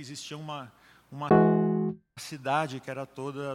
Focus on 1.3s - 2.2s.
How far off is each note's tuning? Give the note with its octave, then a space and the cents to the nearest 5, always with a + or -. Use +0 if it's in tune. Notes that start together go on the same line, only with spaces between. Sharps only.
E3 +0 G#3 +20 F#4 +0